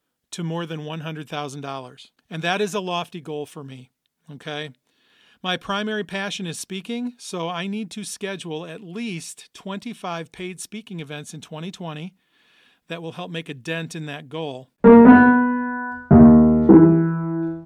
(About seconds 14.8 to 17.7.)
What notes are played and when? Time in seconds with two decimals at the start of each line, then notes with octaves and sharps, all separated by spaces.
14.84 A#3
15.05 B3
16.11 D#2
16.69 E3